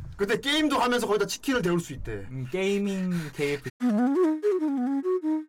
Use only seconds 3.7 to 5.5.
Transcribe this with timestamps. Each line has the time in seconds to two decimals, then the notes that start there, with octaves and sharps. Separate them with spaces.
3.81 B3
3.90 G#3
3.99 B3
4.07 C#4
4.16 F#4
4.24 D#4
4.43 G#4
4.52 F#4
4.60 D#4
4.68 C#4
4.78 B3
4.87 C#4
5.04 F#4
5.22 D#4